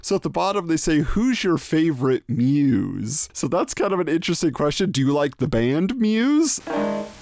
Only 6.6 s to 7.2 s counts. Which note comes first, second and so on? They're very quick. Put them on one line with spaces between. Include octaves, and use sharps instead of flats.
E4 D#3 D4 G#3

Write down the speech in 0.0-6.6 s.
So, at the bottom, they say, Who's your favorite muse? So, that's kind of an interesting question. Do you like the band Muse?